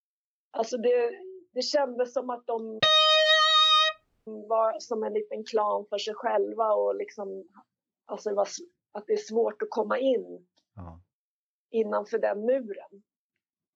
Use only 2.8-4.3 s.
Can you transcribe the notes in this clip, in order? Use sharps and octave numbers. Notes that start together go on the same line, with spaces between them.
D#5